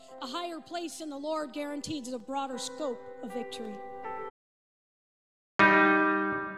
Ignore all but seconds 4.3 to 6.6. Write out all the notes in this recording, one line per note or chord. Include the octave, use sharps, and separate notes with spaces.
G3 D#4